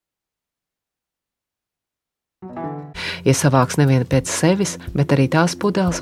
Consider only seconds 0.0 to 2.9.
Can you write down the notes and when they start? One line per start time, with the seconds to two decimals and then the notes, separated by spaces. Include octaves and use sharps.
2.42 F#3
2.49 B2
2.57 E3
2.64 D3